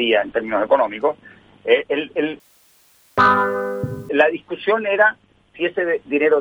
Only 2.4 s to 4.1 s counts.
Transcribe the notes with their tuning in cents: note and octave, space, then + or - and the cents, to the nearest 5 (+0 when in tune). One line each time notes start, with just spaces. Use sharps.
G3 +30 B3 +30